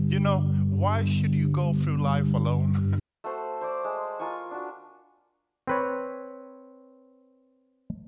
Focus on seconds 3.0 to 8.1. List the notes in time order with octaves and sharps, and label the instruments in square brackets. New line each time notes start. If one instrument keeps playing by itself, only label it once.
[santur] A3 F#4 C5
C5 D5 D6
G#3
F4 A#4 G#5 C#6
D4 F#4
[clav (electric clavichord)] C4 B4 C#5